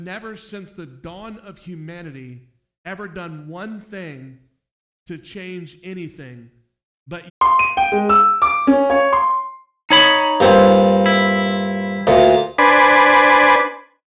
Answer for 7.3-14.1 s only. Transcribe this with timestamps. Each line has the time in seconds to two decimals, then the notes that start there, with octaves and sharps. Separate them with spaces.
7.41 C6
7.59 D#7
7.77 G5
7.92 G#3
8.09 E6
8.42 D6
8.67 C#4
8.90 C#5
9.13 C6
9.90 D#4 C#5 B5
10.40 G2 A#2 C4
11.06 E4
12.07 D2 A#2
12.58 D4 B4 C5 D5 G#5 B5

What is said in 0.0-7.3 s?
never, since the dawn of humanity, ever done one thing to change anything. But